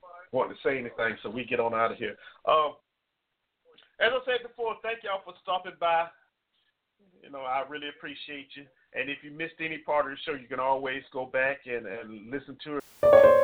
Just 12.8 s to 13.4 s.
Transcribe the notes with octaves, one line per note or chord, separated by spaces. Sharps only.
D5
C#5
C5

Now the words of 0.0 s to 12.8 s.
wanting to say anything, so we get on out of here. Um, as I said before, thank y'all for stopping by. You know, I really appreciate you. And if you missed any part of the show, you can always go back and, and listen to